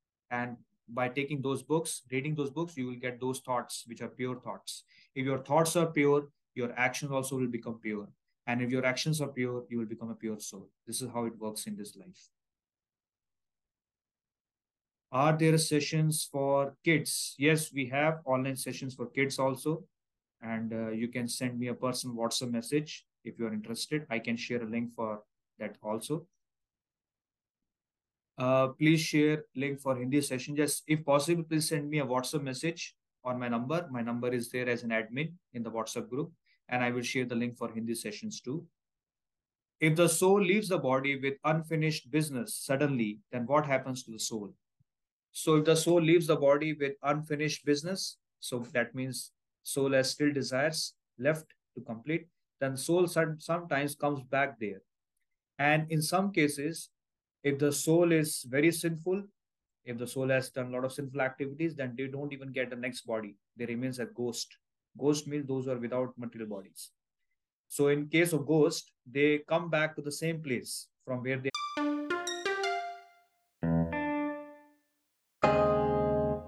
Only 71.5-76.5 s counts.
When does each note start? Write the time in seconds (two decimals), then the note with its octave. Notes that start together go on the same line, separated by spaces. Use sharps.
71.55 D6
71.77 D4
72.10 F4
72.27 A#6
72.46 G4
72.63 F5
73.63 E2
73.93 D4
75.44 D#2 C#3 G#3 C4 G#4 D#5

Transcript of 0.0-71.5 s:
And by taking those books, reading those books, you will get those thoughts, which are pure thoughts. If your thoughts are pure, your actions also will become pure. And if your actions are pure, you will become a pure soul. This is how it works in this life. Are there sessions for kids? Yes, we have online sessions for kids also. And uh, you can send me a personal WhatsApp message if you are interested. I can share a link for that also. Uh, please share link for Hindi session. Just if possible, please send me a WhatsApp message on my number. My number is there as an admin in the WhatsApp group, and I will share the link for Hindi sessions too. If the soul leaves the body with unfinished business suddenly, then what happens to the soul? So if the soul leaves the body with unfinished business, so that means soul has still desires left to complete, then soul sometimes comes back there. And in some cases, if the soul is very sinful, if the soul has done a lot of sinful activities, then they don't even get the next body. They remains a ghost. Ghost means those who are without material bodies. So in case of ghost, they come back to the same place from where they